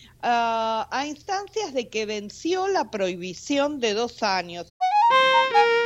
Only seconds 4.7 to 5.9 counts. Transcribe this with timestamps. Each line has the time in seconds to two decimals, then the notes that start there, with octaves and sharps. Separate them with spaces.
4.80 F#5
4.91 G#5
5.01 A#5
5.11 C5 C6
5.33 A#5
5.54 A#4 G#5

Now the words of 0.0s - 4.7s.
a instancias de que venció la prohibición de dos años.